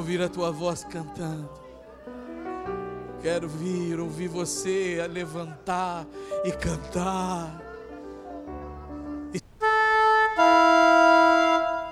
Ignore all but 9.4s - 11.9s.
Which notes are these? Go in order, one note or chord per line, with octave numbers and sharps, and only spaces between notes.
A4
E4 F5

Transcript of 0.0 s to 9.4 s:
ouvir a tua voz cantando. Quero vir, ouvir você a levantar e cantar e